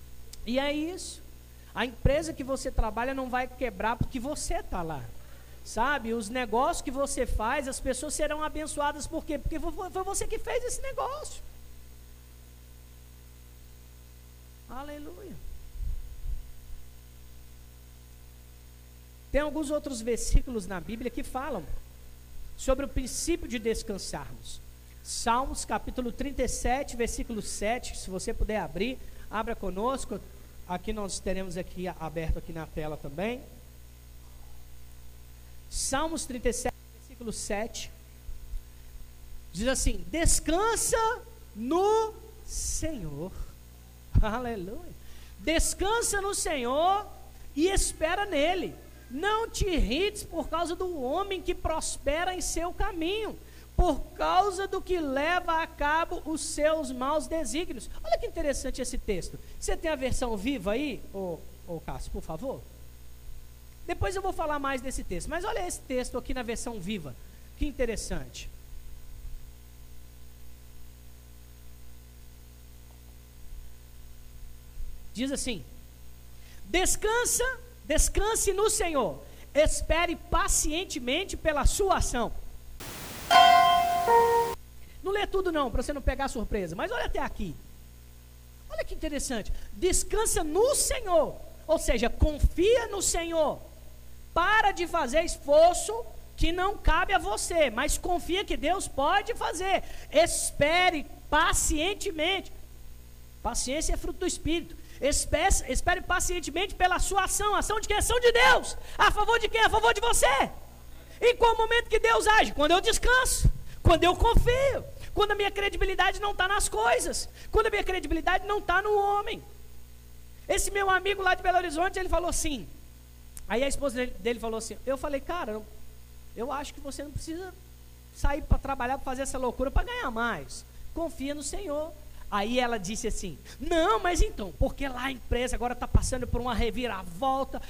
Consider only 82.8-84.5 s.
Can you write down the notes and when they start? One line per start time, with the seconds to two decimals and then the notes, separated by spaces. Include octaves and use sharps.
83.31 G4 C5 F5 F#5 C6
84.08 A#4 A#5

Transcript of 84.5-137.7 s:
Não lê tudo não, para você não pegar surpresa, mas olha até aqui. Olha que interessante. Descansa no Senhor. Ou seja, confia no Senhor. Para de fazer esforço que não cabe a você, mas confia que Deus pode fazer. Espere pacientemente. Paciência é fruto do Espírito. Espere, espere pacientemente pela sua ação. Ação de quem? Ação de Deus. A favor de quem? A favor de você. Em qual momento que Deus age? Quando eu descanso. Quando eu confio. Quando a minha credibilidade não está nas coisas. Quando a minha credibilidade não está no homem. Esse meu amigo lá de Belo Horizonte, ele falou assim. Aí a esposa dele, falou assim: Eu falei, cara, eu acho que você não precisa sair para trabalhar, para fazer essa loucura para ganhar mais. Confia no Senhor. Aí ela disse assim: Não, mas então, porque lá a empresa agora está passando por uma reviravolta.